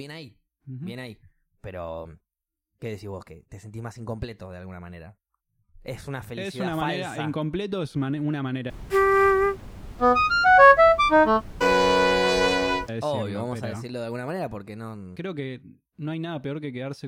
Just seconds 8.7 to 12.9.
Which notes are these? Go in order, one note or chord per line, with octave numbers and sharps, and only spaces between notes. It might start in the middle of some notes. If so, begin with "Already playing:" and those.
G4
B3
D#6
F6
F#5
C#5
E5
D6
D#4
A3
F#2 B4